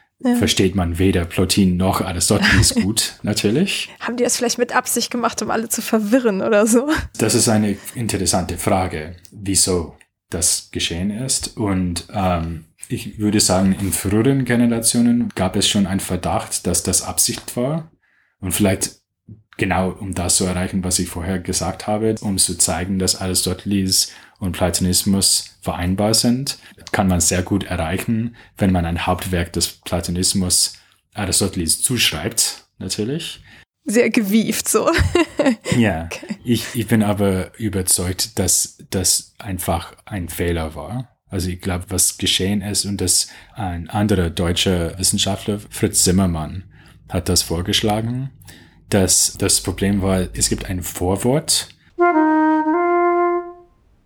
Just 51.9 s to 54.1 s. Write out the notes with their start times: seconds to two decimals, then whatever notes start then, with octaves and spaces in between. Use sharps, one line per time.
51.98 F4
52.13 D#4
52.65 D#4
52.74 F4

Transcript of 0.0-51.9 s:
Ja. Versteht man weder Plotin noch Aristoteles gut, natürlich. Haben die das vielleicht mit Absicht gemacht, um alle zu verwirren oder so? Das ist eine interessante Frage, wieso das geschehen ist. Und ähm, ich würde sagen, in früheren Generationen gab es schon einen Verdacht, dass das Absicht war. Und vielleicht genau um das zu erreichen, was ich vorher gesagt habe, um zu zeigen, dass Aristoteles und Platonismus vereinbar sind, kann man sehr gut erreichen, wenn man ein Hauptwerk des Platonismus Aristoteles zuschreibt, natürlich. Sehr gewieft so. ja, okay. ich, ich bin aber überzeugt, dass das einfach ein Fehler war. Also ich glaube, was geschehen ist und dass ein anderer deutscher Wissenschaftler, Fritz Zimmermann, hat das vorgeschlagen, dass das Problem war, es gibt ein Vorwort